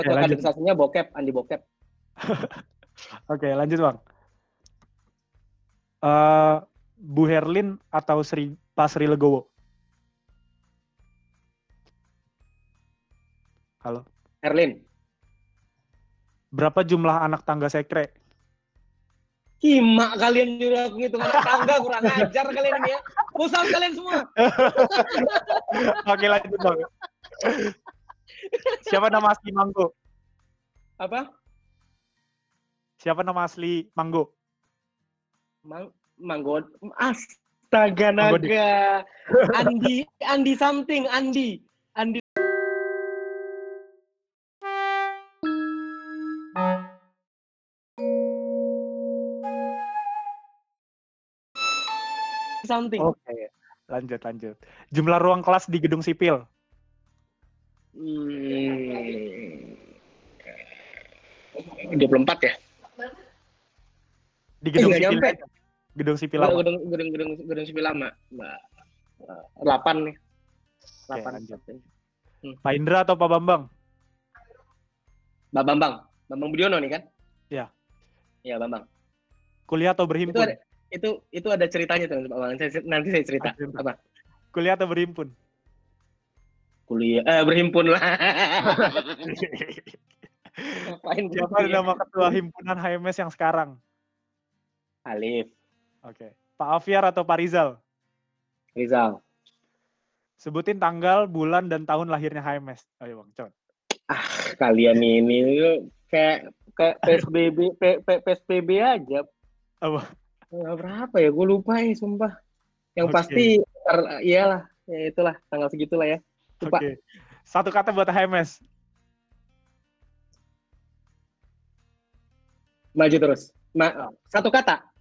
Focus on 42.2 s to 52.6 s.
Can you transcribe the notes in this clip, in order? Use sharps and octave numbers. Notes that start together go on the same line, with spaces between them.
F#4 G4 D#5 G6 B6
G4
D#4 E6 G#6
F#3 A5 D#6
A#3 B4 C#5
G#5
E6
A5